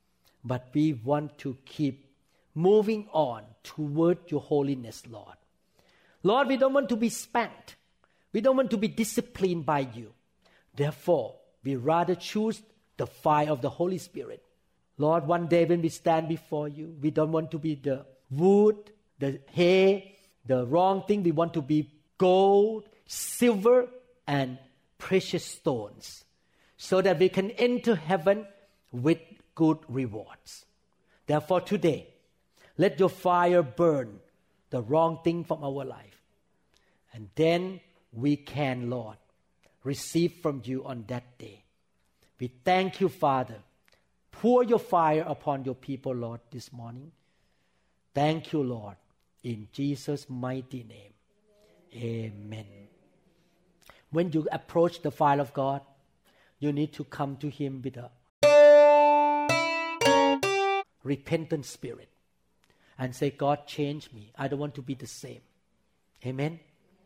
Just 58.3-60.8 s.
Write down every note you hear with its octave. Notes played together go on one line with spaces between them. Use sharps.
D4
E4
C#4 A#4
G4